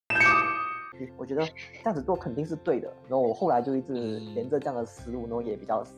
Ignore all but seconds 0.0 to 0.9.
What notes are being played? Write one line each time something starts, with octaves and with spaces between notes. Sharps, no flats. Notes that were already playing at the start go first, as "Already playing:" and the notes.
E7
G6
C#7
D6
D#6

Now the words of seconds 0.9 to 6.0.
我觉得这样子做肯定是对的。然后我后来就一直沿着这样的思路，然后也比较